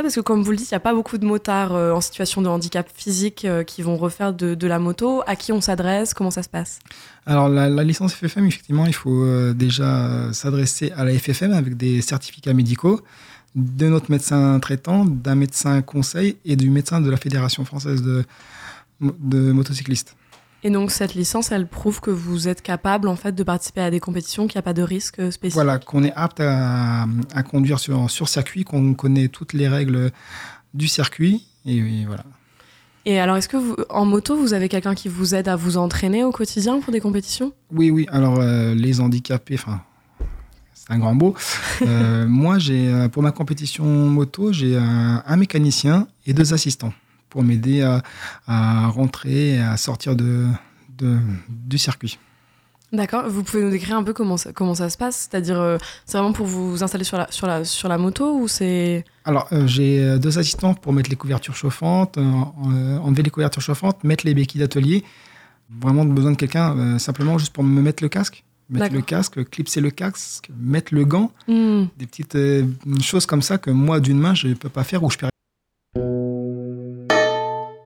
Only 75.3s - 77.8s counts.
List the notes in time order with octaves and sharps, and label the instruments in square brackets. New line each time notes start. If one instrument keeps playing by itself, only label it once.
[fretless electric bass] B2
[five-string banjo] A4 D#5